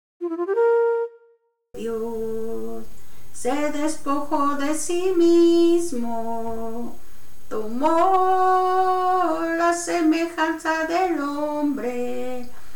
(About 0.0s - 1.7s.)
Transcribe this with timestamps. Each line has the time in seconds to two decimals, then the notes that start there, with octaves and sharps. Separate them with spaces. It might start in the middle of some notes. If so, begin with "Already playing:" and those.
0.21 F4
0.29 E4
0.37 F4
0.47 G4
0.55 A#4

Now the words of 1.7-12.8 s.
Dios, se despojó de sí mismo, tomó la semejanza del hombre